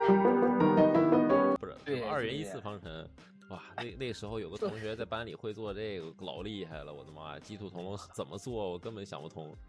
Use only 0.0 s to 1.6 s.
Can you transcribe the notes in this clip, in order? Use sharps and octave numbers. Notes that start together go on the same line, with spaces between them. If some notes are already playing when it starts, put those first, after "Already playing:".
Already playing: G4 A#4 A#5
G3
B3
B3
D#3 A#4 A#5
D#3 D#4 D#5
D#3 E4 E5
B3 D#4 D#5
C#4 G4 C#5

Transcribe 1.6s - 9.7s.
不是，对，二元一次方程。哇，那那时候有个同学在班里会做这个，老厉害了！我的妈呀，鸡兔同笼怎么做？我根本想不通。